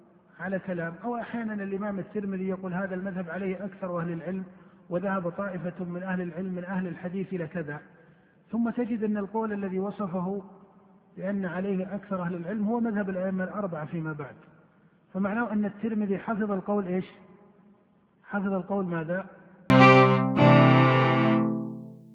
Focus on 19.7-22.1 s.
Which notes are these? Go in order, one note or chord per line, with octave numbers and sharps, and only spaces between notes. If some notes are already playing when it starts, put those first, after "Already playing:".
Already playing: C3 G3 C4
G4
C3 E3 A3 D4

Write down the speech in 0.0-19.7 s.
على كلام أو أحيانا الإمام الترمذي يقول هذا المذهب عليه أكثر أهل العلم وذهب طائفة من أهل العلم من أهل الحديث إلى كذا. ثم تجد أن القول الذي وصفه بأن عليه أكثر أهل العلم هو مذهب الأئمة الأربعة فيما بعد. فمعناه أن الترمذي حفظ القول إيش؟ حفظ القول ماذا؟